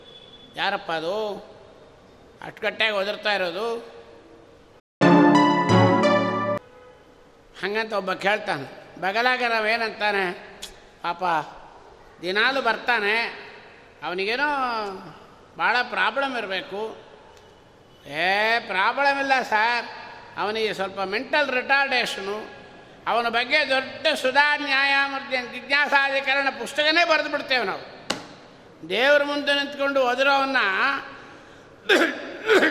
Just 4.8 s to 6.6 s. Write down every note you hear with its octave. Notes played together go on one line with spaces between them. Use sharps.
C#3 F3 G#3 D4 A5
B5
A2 F#3 C#4 B5
D5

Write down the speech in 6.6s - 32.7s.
ಹಂಗಂತ ಒಬ್ಬ ಕೇಳ್ತಾನೆ. ಬಗಲಾಗ ನಾವೇನಂತಾನೆ? ಪಾಪ, ದಿನಾಲು ಬರ್ತಾನೆ. ಅವನಿಗೇನೋ ಭಾಳ ಪ್ರಾಬ್ಲಮ್ ಇರಬೇಕು. ಏ ಪ್ರಾಬ್ಲಮ್ ಇಲ್ಲ ಸರ್. ಅವನಿಗೆ ಸ್ವಲ್ಪ ಮೆಂಟಲ್ ರಿಟಾರ್ಡೇಷನು. ಅವನ ಬಗ್ಗೆ ದೊಡ್ಡ ಸುಧಾ ನ್ಯಾಯಮೂರ್ತಿ ಜಿಜ್ಞಾಸಾಧಿಕರಣ ಪುಸ್ತಕನೇ ಬರೆದು ಬಿಡ್ತೇವೆ ನಾವು. ದೇವ್ರ ಮುಂದೆ ನಿಂತ್ಕೊಂಡು ಒದರೋವನ್ನ